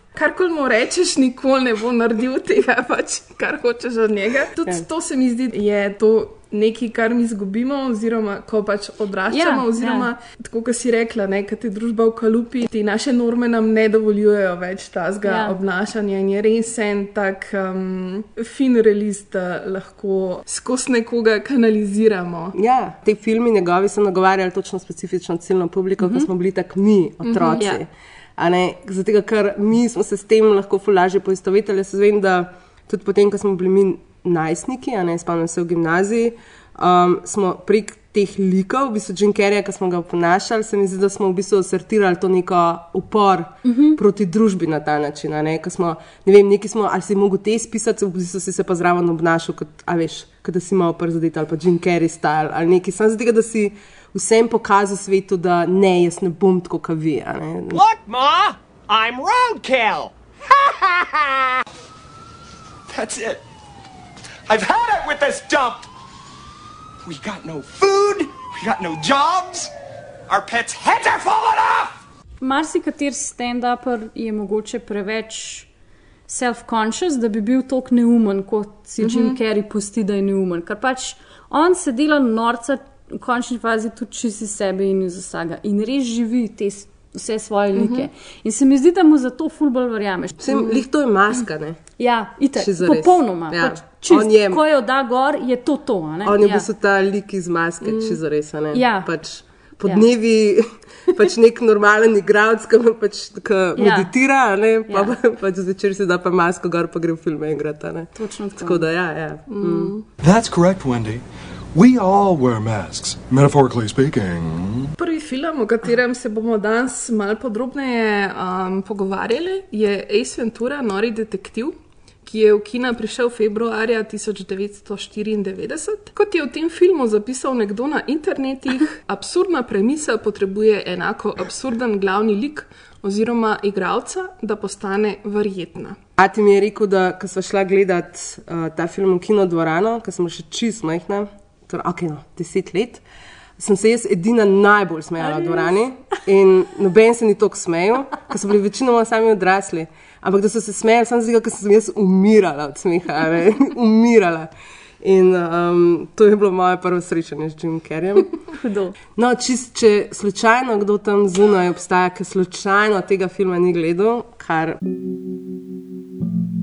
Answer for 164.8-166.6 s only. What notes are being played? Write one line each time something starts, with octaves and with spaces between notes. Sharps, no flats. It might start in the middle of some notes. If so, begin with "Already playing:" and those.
F#3 C4 F#4
A#2 F3 A3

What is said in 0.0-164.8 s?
Karkoli mu rečeš, nikoli ne bo naredil tega, pač, kar hočeš od njega. Tudi Ja. ja. to se mi zdi, je to nekaj, kar mi izgubimo, oziroma ko pač odraščamo, Ja, oziroma ja. tako kot si rekla, ne, kad je družba v kalupi, ti naše norme nam ne dovoljujejo več tazga Ja. ja. obnašanja in je res en tak um, fin release, da lahko skozi nekoga kanaliziramo. Ja, te filmi njegovi so nagovarjali točno specifično ciljno publiko, mm -hmm. ko smo bili tako mi, otroci. Ja. A ne, Zato, ker mi smo se s tem lahko fulaže poistovetili. Jaz vem, da tudi potem, ko smo bili mi najstniki, a ne spomnim se v gimnaziji, um, smo prek teh likov, v bistvu Carreya, ki smo ga oponašali, se mi zdi, da smo v bistvu asertirali to neko upor uh -huh. proti družbi na ta način. Ne, Ko smo, ne vem, neki smo, ali si mogel te spisati, v bistvu si se pa zraven obnašal, kot, veš, kot da si imel przadet ali pa Carrey style ali nekaj. Sam zdi, da si vsem pokazal svetu, da ne, jaz ne bom tako, kot vi. a ne. Look, Ma! I'm roadkill! That's it. I've had it with this dump! We got no food, we got no jobs, our pets' heads are falling off! Marsikater stand-upper je mogoče preveč self-conscious, da bi bil tako neumen, kot si Jim Mhm. Carrey pusti, da je neumen. Ker pač on se dela norca, v končni fazi tudi čisti sebe in iz vsega. In res živi te vse svoje like. Mhm. In se mi zdi, da mu za to fulbol verjameš. Vsem, lih to je maska, ne? Ja, zares. popolnoma. Ja. Pač, čist, On je- Ko jo da gor, je to to. a ne? On je v ja. bistvu ta lik iz maske, mm. če zares. a ne. Ja. Pač po dnevi pač nek normalen igralec, ki pač, ki Ja. meditira, a ne, pa, Ja. ja. pač zvečer si da pa masko gor, pa gre v filme igrati. a ne. Točno tako. Tako da ja, ja. Mm. That's correct, Wendy. We all wear masks, metaphorically speaking. Prvi film, o katerem se bomo danes malo podrobneje um, pogovarjali, je Ace Ventura, Nori detektiv, ki je v kina prišel februarja 1994. Kot je v tem filmu zapisal nekdo na internetih, absurdna premisa potrebuje enako absurden glavni lik oziroma igralca, da postane verjetna. Ati mi je rekel, da ko smo šla gledat uh, ta film v kino dvorano, ko sem še čist majhna, torej ok, no, deset let, sem se jaz edina najbolj smejala v dvorani in noben se ni tako smejal, ker so bili večinoma sami odrasli. Ampak da so se smejali, sem zdi, ker sem jaz umirala od smeha, ne, umirala. In um, to je bilo moje prvo srečanje z Jim Carreyjem. Hudo. No, čist, če slučajno kdo tam zunaj obstaja, ki slučajno tega filma ni gledal, kar